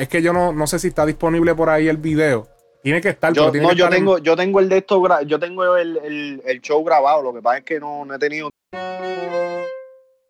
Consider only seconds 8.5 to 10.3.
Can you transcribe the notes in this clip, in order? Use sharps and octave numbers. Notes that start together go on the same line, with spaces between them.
F#3 F#4
F#4
F3
C5